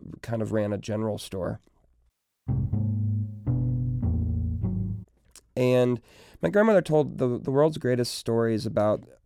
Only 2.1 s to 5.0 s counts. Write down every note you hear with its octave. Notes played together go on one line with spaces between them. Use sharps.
F1 C2 G#2 C3
G#2 G#3 A#3
F#1 B2 B3 D4
A1 E2 A2 A#3
G#1 G#2 F#3